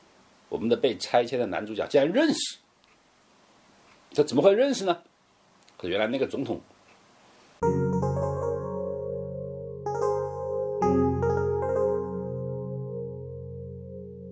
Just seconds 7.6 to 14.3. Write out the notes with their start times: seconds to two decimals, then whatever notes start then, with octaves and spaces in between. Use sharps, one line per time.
7.62 F2 C#3 F#3 A#4
7.93 A#4
8.02 G#4 C5
8.16 C#5
8.22 G#4 C5
8.37 C5
8.42 A#4 C#5
9.86 G#4
9.94 A#4
10.01 G#4 C5
10.81 F2 C3 F#3 G#4
11.22 A#4
11.30 G#4
11.37 A#4
11.62 C5
11.69 A#4
11.76 G#4 C5